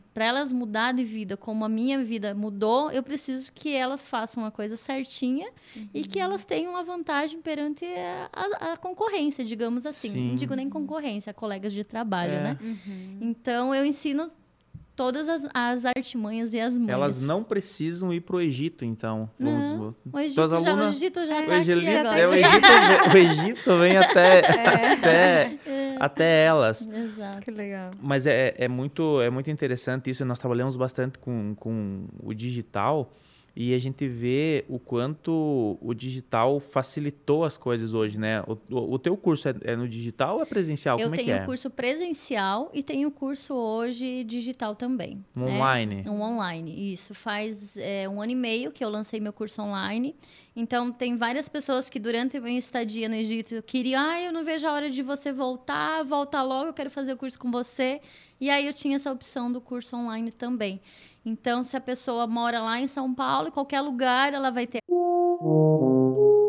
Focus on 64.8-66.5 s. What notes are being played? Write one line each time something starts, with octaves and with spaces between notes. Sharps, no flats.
F4
D#3
C3
G#4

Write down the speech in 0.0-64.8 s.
Para elas mudar de vida como a minha vida mudou, eu preciso que elas façam a coisa certinha e que elas tenham uma vantagem perante a, a- a concorrência, digamos assim. Sim. Não digo nem concorrência, colegas de trabalho, É. né? Então, eu ensino todas as, as artimanhas e as manhas. Elas não precisam ir pro Egito, então. Vamos- Não. O Egito, já, o Egito já O tá aqui Egito, agora. é, o, Egito vem, o Egito vem até, É. até, até elas. Exato. Que legal. Mas é, é, muito, é muito interessante isso. Nós trabalhamos bastante com, com o digital E a gente vê o quanto o digital facilitou as coisas hoje, né? O, o, o teu curso é, é, no digital ou é presencial? Eu Como tenho é que é? curso presencial e tenho curso hoje digital também. Um né? online? Um online, isso. Faz é, um ano e meio que eu lancei meu curso online. Então, tem várias pessoas que durante a minha estadia no Egito queriam, ah, eu não vejo a hora de você voltar, volta logo, eu quero fazer o curso com você. E aí eu tinha essa opção do curso online também. Então, se a pessoa mora lá em São Paulo, em qualquer lugar, ela vai ter